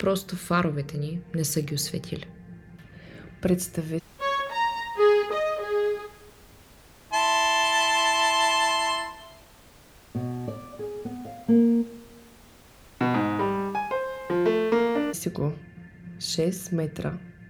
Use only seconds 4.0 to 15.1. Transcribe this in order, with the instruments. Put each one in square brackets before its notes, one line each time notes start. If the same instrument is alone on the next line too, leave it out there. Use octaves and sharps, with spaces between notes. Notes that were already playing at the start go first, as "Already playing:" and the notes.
[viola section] C#5
A#5
G#4
D#5
G#4
[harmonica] E4 A5 C6
[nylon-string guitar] B2
D5
G#4
B3
F5
A#3
[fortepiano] B2
G#2
G3
G#5
C5
F3
A3
A#3
D4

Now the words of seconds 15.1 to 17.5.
си го. 6 метра.